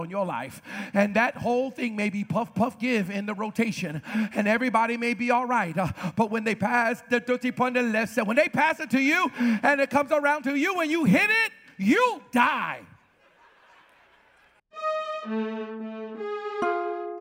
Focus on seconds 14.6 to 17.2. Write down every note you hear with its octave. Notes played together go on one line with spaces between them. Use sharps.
D#5
A3
A3
G#4
F4